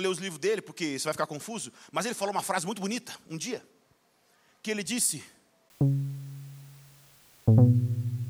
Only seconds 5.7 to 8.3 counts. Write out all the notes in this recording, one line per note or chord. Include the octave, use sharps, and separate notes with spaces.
C#3
A2
B2